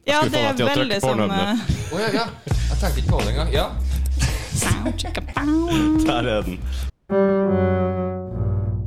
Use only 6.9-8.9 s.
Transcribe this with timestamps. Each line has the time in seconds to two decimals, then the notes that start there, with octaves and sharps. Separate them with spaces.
7.11 G3
7.45 F#2 F#3
8.28 A#1 G2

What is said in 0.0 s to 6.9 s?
Ja, det er veldig sånn eh, Å ja, ja. Jeg tenkte ikke på det engang. Ja. Der er den.